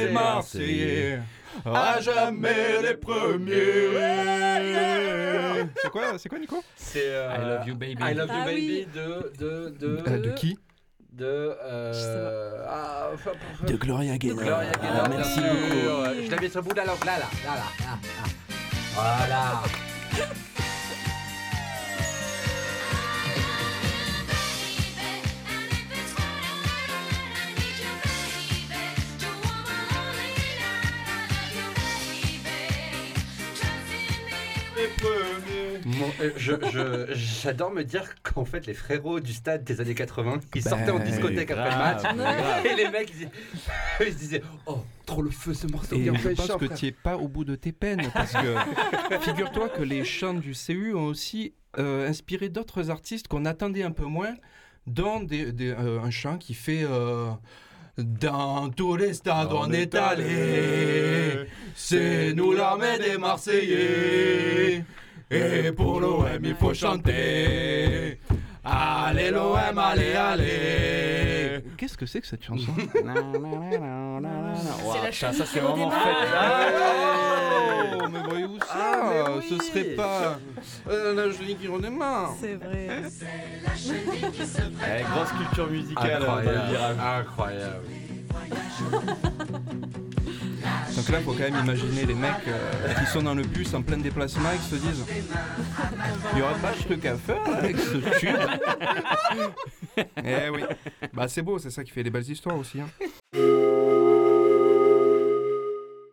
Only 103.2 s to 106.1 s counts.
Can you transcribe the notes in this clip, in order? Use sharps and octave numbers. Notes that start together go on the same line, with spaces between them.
C3 F4 G#4